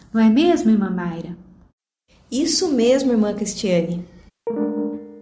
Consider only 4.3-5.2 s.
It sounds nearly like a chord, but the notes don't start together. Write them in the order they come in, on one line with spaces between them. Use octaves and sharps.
A#4 A3 G#3 D4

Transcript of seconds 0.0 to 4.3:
Não é mesmo, irmã Mayra? Isso mesmo, irmã Cristiane.